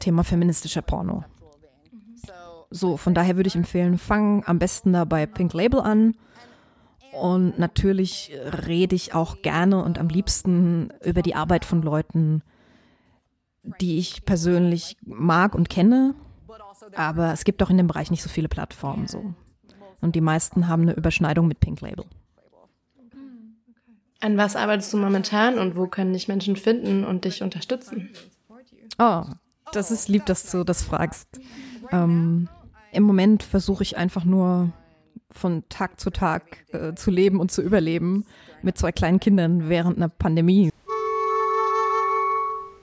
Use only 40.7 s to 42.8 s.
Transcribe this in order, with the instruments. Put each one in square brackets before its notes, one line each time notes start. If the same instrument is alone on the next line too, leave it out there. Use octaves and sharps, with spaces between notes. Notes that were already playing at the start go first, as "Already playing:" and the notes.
[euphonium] G4 [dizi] A4 [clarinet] C#6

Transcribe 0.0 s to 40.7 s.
Thema feministischer Porno. So, von daher würde ich empfehlen, fang am besten da bei Pink Label an. Und natürlich rede ich auch gerne und am liebsten über die Arbeit von Leuten, die ich persönlich mag und kenne. Aber es gibt auch in dem Bereich nicht so viele Plattformen so. Und die meisten haben eine Überschneidung mit Pink Label. An was arbeitest du momentan und wo können dich Menschen finden und dich unterstützen? Oh, das ist lieb, dass du das fragst. Ähm, Im Moment versuche ich einfach nur von Tag zu Tag äh, zu leben und zu überleben mit zwei kleinen Kindern während einer Pandemie